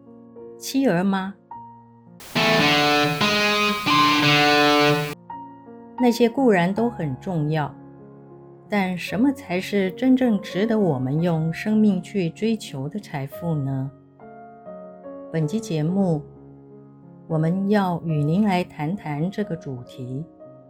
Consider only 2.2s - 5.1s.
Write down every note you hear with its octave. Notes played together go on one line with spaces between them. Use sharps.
E2 A3
D3
G#3
D4 C6
D3